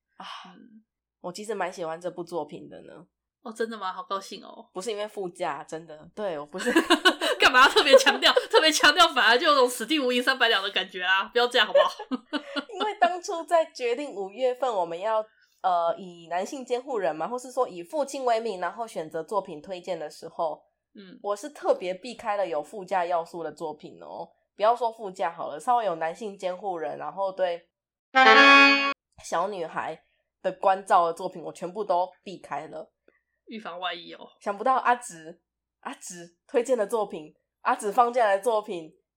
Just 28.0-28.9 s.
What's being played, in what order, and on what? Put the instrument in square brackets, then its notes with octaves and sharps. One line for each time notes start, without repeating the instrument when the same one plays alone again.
[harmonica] C4
A3
C#4